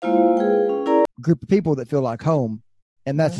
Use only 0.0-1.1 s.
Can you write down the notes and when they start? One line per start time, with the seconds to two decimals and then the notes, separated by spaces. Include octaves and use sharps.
0.02 G#3 A#3 E4 F4 C5 F5
0.37 G#4 B4 G5
0.69 C#4
0.86 C#4 E4 G#4 A#4 D5 A#5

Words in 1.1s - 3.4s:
group of people that feel like home, and that's mm-hmm.